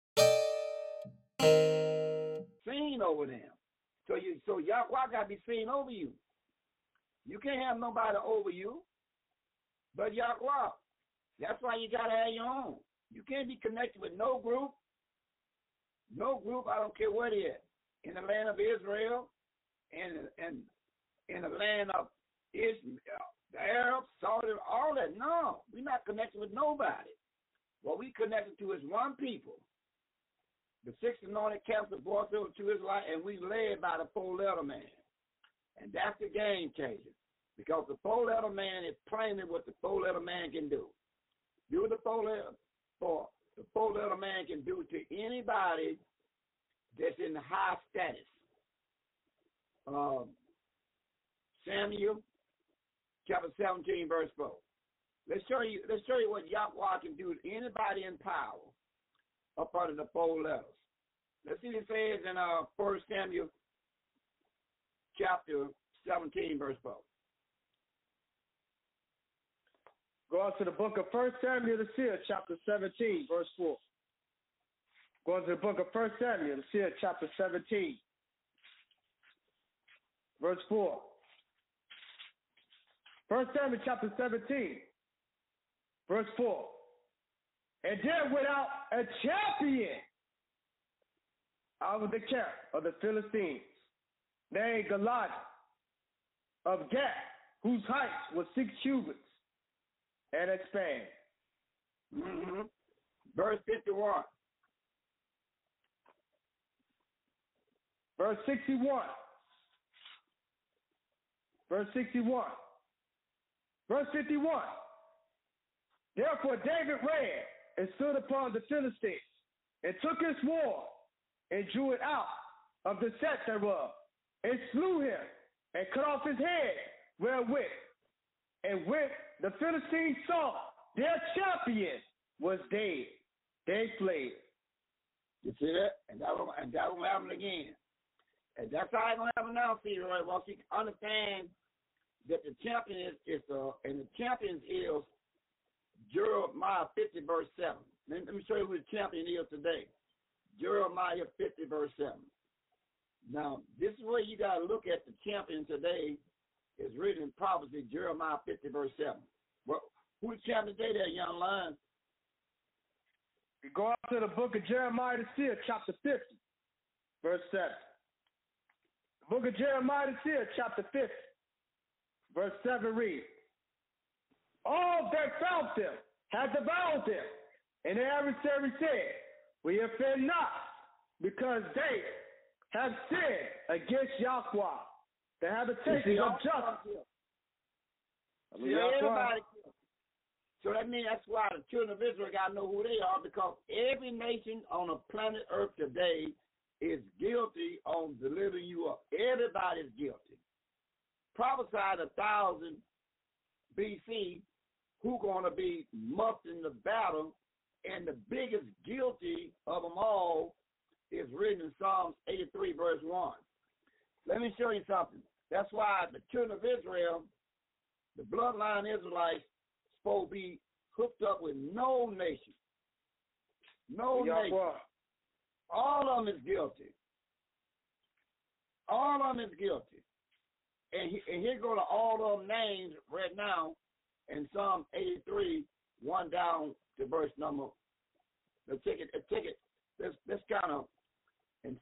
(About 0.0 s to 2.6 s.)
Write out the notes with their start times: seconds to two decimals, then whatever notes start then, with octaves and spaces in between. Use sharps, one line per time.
0.17 A4 D5 D#5 G5
1.40 D#3 C4